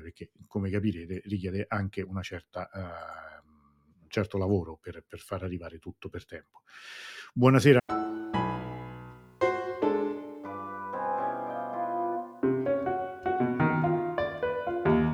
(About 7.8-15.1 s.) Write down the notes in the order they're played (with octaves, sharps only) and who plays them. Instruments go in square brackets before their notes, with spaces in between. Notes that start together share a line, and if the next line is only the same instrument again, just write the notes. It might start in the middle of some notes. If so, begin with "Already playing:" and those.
[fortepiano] A2 F#5 E6
B1 G#5 B5
F#4 C5
G#3 D4 A4
[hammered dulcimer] G2 B4 D6
B2 C4 G#5
B2 C#4 E4 G4
D5 D#5 F5 G5
E4 F4 B4
[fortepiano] C3
C#4
F#4
F#4
B2
D#3
F4
D5
B4
F4
D#2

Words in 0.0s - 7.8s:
perché come capirete richiede anche una certa uh, certo lavoro per, per, far arrivare tutto per tempo. Buonasera